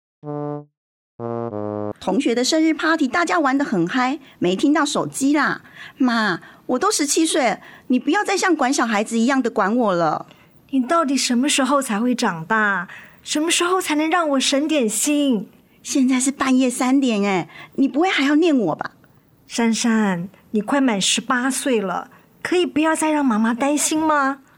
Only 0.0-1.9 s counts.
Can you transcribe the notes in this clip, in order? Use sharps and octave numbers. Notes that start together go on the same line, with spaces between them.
D3
A#2
G#2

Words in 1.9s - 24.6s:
同学的生日 party，大家玩的很嗨，没听到手机啦。妈，我都十七岁，你不要再像管小孩子一样的管我了。你到底什么时候才会长大？什么时候才能让我省点心？现在是半夜三点，哎，你不会还要念我吧？珊珊，你快满十八岁了，可以不要再让妈妈担心吗？